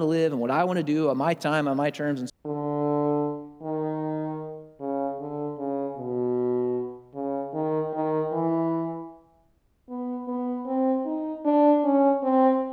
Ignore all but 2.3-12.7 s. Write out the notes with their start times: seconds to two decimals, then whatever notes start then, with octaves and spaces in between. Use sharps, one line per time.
2.46 D3
3.62 D#3
4.80 C#3
5.20 D3
5.58 C#3
5.97 B2
7.14 C#3
7.53 D#3
7.93 D#3
8.32 E3
9.89 B3
10.28 B3
10.66 C4
11.05 D#4
11.45 D4
11.84 C#4
12.23 C4